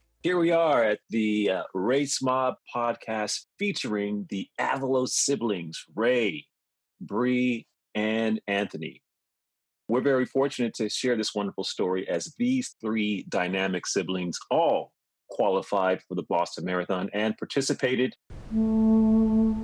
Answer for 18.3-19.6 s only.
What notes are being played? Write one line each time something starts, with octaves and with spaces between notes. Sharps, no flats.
A3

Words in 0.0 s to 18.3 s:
Here we are at the uh, Race Mob podcast featuring the Avalos siblings, Ray, Bree, and Anthony. We're very fortunate to share this wonderful story as these three dynamic siblings all qualified for the Boston Marathon and participated.